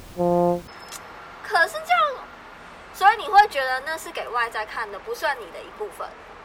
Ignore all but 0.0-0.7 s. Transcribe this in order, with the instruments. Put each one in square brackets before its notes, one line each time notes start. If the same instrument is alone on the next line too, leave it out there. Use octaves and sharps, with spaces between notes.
[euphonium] F3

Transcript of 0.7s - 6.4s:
可是这样，所以你会觉得那是给外在看的，不算你的一部分。